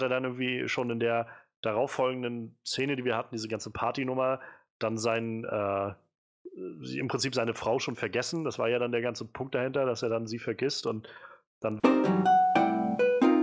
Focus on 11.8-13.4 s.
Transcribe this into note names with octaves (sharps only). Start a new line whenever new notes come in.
C4 D#4 G4 A#4 C5 D5
G#2 E3 F#3 G3
F#5
C2 A2 E4 D5 F#5 G5
B4
C4 D#4 F4 A#4